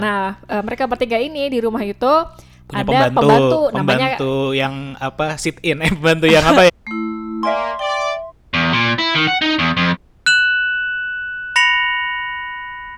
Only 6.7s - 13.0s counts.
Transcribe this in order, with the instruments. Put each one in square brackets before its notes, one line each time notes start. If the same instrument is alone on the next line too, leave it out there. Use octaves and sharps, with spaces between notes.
[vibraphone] A3 E4
[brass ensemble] A#3 [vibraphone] D5 G#5 [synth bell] E5 C6
[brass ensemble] D5 [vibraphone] G5
[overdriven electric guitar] E2
A#2
E4
D#3
F#5
D#4
E2
F2
[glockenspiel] F#6 E7 F#7
B5 A#6 C#7 F7 F#7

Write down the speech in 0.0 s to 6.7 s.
Nah, eh, mereka bertiga ini di rumah itu punya ada pembantu, pembantu, namanya pembantu yang apa sit in eh pembantu yang apa ya